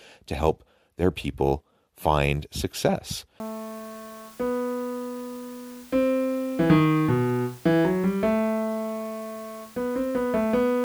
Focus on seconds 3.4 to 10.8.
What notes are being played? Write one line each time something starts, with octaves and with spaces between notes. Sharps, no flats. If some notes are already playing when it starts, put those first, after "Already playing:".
Already playing: A3
B3
C4
E3
D#3
B2
E3
F#3
G3
A3
B3
C4
B3
A3
B3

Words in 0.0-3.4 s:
to help their people find success.